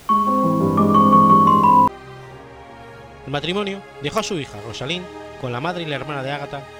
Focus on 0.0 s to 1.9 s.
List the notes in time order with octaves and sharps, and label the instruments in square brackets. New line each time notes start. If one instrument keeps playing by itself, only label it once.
[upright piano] G#3 [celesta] C#6
[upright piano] C4
E3
G2
[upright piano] G#3 [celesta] D6
[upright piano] C4 [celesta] C#6
[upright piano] E3 [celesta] C#6
[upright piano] G2 [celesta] C#6
[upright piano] G#3 [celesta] C6
[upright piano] C4 [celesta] B5